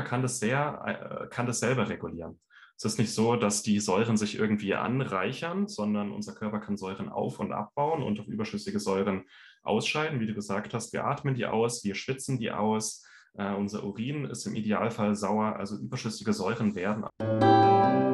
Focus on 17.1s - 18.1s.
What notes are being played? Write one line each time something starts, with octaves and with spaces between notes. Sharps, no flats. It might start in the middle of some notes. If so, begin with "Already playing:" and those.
A2
A2 E4 G4
G3
C3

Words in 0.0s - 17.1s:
kann das sehr, äh, kann das selber regulieren. Es ist nicht so, dass die Säuren sich irgendwie anreichern, sondern unser Körper kann Säuren auf- und abbauen und auch überschüssige Säuren ausscheiden. Wie du gesagt hast, wir atmen die aus, wir schwitzen die aus. Äh, unser Urin ist im Idealfall sauer. Also überschüssige Säuren werden